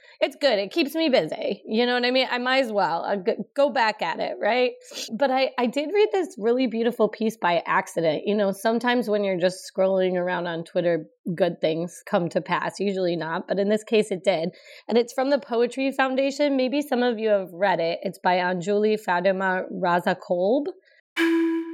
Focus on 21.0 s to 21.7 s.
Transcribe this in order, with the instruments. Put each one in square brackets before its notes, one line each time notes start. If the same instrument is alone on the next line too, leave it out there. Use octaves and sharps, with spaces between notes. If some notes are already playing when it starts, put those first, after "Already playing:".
[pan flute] E4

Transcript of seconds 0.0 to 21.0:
It's good. It keeps me busy. You know what I mean? I might as well go back at it, right? But I, I did read this really beautiful piece by accident. You know, sometimes when you're just scrolling around on Twitter, good things come to pass. Usually not, but in this case it did. And it's from the Poetry Foundation. Maybe some of you have read it. It's by Anjuli Fatima Raza Kolb